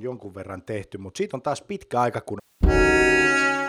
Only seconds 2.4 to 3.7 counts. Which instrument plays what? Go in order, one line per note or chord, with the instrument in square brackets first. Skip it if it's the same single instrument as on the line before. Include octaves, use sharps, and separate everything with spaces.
[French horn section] D#2 D#4 F#4 [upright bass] D3 [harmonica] C#4